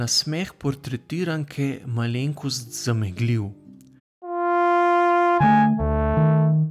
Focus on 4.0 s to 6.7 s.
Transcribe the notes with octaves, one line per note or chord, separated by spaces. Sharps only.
F4
D3 A3 G#5
D2 A3
D#3